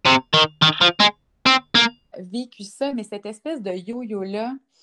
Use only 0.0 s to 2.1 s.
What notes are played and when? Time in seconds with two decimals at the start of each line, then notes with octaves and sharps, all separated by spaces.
0.05 C3
0.34 D#3
0.62 D#3
0.81 F3
1.00 G#3
1.46 C4
1.75 A#3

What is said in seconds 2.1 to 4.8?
vécu ça, mais cette espèce de yo-yo-là,